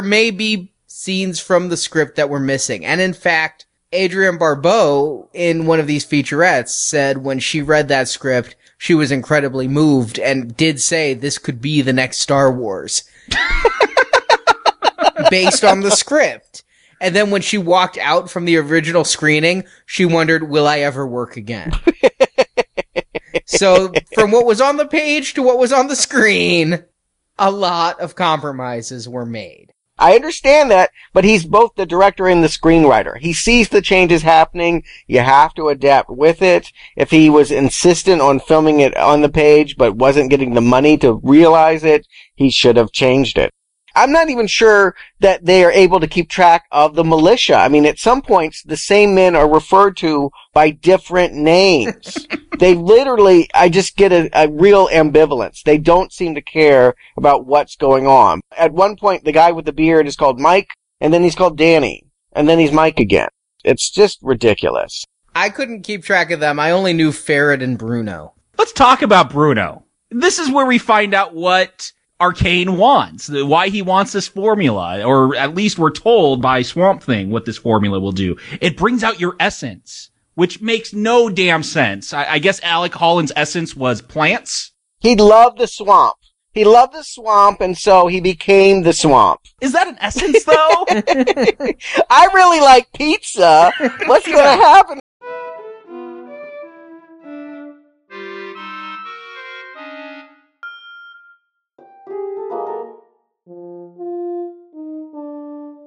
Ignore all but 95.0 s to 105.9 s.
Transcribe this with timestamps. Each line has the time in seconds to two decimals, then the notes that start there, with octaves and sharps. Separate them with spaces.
95.23 B4 E5
95.59 A4
95.88 B3 F4
96.28 D5
96.61 E4
97.22 D4 E5
98.10 G3 F4 G4 C5
98.55 G3 D#4 C6 E6
99.04 F#4 A#4 C#6
99.36 C5
99.75 C#4 D4 D#5
100.63 F6
101.78 G5
102.07 G4 G#4
102.37 A4
102.50 F#3 G#3 A#3 B4
102.66 A4 A#4
103.47 F3
103.98 F4
104.74 D#4
105.14 D4